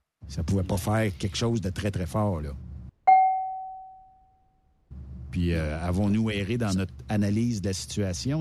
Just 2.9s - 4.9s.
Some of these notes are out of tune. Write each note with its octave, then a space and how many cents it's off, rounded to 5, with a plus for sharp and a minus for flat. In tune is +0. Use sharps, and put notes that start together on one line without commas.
F#5 +40